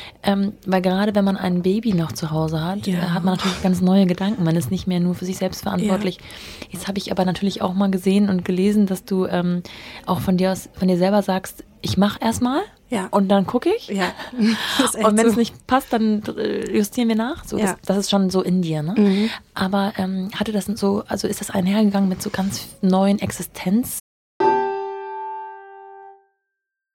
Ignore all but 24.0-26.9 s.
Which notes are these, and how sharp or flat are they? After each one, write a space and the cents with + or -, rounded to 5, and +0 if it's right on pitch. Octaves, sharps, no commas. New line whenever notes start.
G4 +0 A5 +0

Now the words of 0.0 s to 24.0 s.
Ähm, weil gerade wenn man ein Baby noch zu Hause hat, Ja. äh, hat man natürlich ganz neue Gedanken. Man ist nicht mehr nur für sich selbst verantwortlich. Jetzt habe ich aber natürlich auch mal gesehen und gelesen, dass du ähm, auch von dir aus, von dir selber sagst, ich mache erstmal Ja. und dann gucke ich. Ja, Und wenn so. es nicht passt, dann äh, justieren wir nach. So, Ja. das, das ist schon so in dir, ne? Mhm. Aber ähm, hatte das so, also ist das einhergegangen mit so ganz neuen